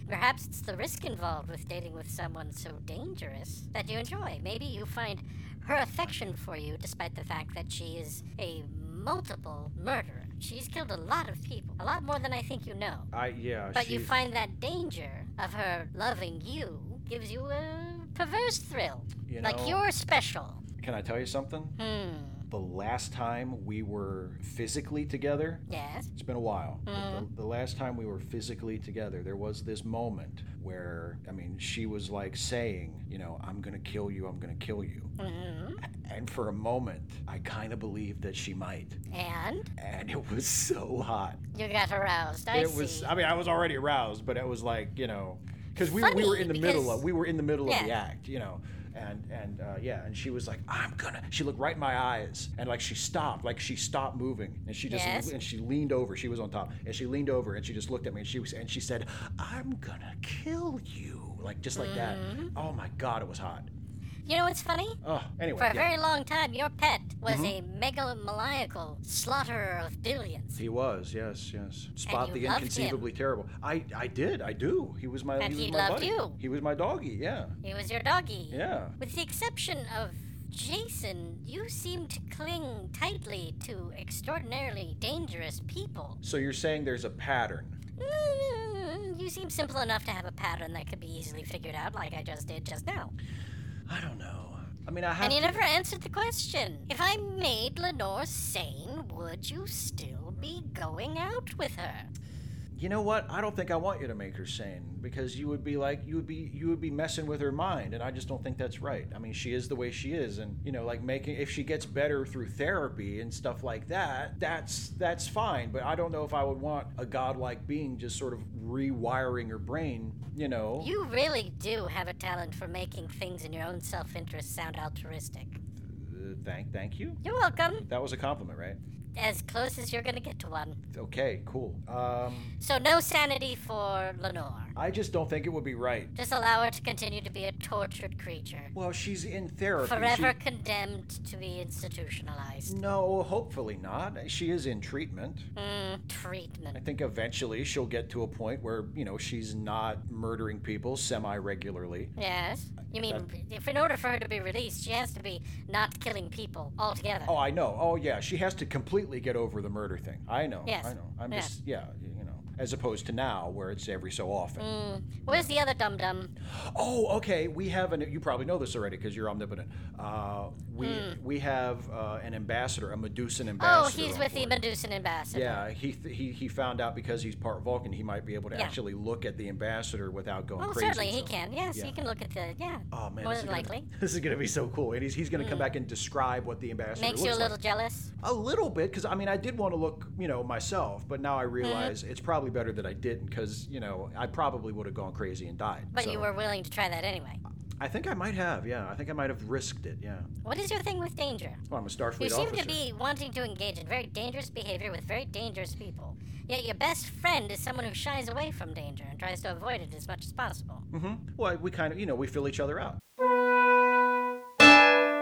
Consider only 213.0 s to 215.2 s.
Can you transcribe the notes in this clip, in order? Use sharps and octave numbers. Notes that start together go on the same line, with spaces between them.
B3 B4
D4 B4 E5 G#5 A5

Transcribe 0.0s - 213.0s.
Perhaps it's the risk involved with dating with someone so dangerous that you enjoy. Maybe you find her affection for you despite the fact that she is a multiple murderer. She's killed a lot of people, a lot more than I think you know. I yeah. But you find that danger of her loving you gives you a perverse thrill. You like you're special. Can I tell you something? Hmm. The last time we were physically together, Yes. it's been a while. but The, the last time we were physically together, there was this moment where, I mean, she was like saying, you know, I'm going to kill you, I'm going to kill you. And for a moment, I kind of believed that she might. And And it was so hot. you got aroused. I it see. was, I mean, I was already aroused, but it was like, you know, because we, we were in the middle of we were in the middle of the act, you know, and and uh, yeah, and she was like, "I'm gonna." She looked right in my eyes, and like she stopped, like she stopped moving, and she just Yes. and she leaned over. She was on top, and she leaned over, and she just looked at me, and she was and she said, "I'm gonna kill you," like just like Mm-hmm. that. Oh my god, it was hot. You know what's funny? Oh, anyway, For a yeah. very long time, your pet was Mm-hmm. a megalomaniacal slaughterer of billions. He was, yes, yes. Spot the inconceivably terrible. I, I did, I do. He was my, And he he my loved buddy. you. He was my doggy, yeah, He was your doggy. yeah. With the exception of Jason, you seem to cling tightly to extraordinarily dangerous people. So you're saying there's a pattern? Mm, You seem simple enough to have a pattern that could be easily figured out, like I just did just now. I don't know. I mean, I have. And you to- never answered the question. If I made Lenore sane, would you still be going out with her? You know what? I don't think I want you to make her sane because you would be like you would be you would be messing with her mind, and I just don't think that's right. I mean, she is the way she is, and you know, like making if she gets better through therapy and stuff like that, that's that's fine. But I don't know if I would want a godlike being just sort of rewiring her brain. You know, You really do have a talent for making things in your own self interest sound altruistic. Uh, thank thank you. You're welcome. That was a compliment, right? As close as you're gonna get to one. Okay, cool. Um, So, no sanity for Lenore. I just don't think it would be right. Just allow her to continue to be a tortured creature. Well, she's in therapy. Forever She- condemned to be institutionalized. no, hopefully not. She is in treatment. Mm, I think eventually she'll get to a point where, you know, she's not murdering people semi regularly. Yes? You mean, if in order for her to be released, she has to be not killing people altogether. Oh, I know. Oh, yeah. She has to completely get over the murder thing. I know. Yes. I know. I'm Yeah. just, yeah. As opposed to now where it's every so often. Where's the other dum dum? Oh, okay. We have an. You probably know this already because you're omnipotent. Uh, we we have uh, an ambassador, a Medusan ambassador. Oh, he's with the. Medusan ambassador. Yeah, he, th- he he found out because he's part Vulcan, he might be able to Yeah. actually look at the ambassador without going Oh, crazy. certainly he can. Yes, yeah. he can look at the. Yeah. Oh man, More this than is gonna- likely. this is gonna be so cool, and he's he's gonna come back and describe what the ambassador Makes looks you a little like. jealous. A little bit, because I mean, I did want to look, you know, myself, but now I Mm-hmm. realize it's probably better that I didn't, because you know, I probably would have gone crazy and died. But So, you were willing to try that anyway. I think I might have. Yeah, I think I might have risked it. Yeah. What is your thing with danger? Well, I'm a Starfleet officer. You seem officer. to be wanting to engage in very dangerous behavior with very dangerous people. Yet your best friend is someone who shies away from danger and tries to avoid it as much as possible. Mm-hmm. Well, we kind of, you know, we fill each other out.